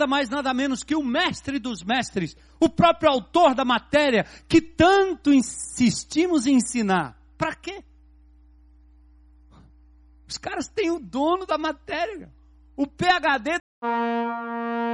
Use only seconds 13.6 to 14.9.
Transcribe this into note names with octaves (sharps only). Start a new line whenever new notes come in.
A#3
A#3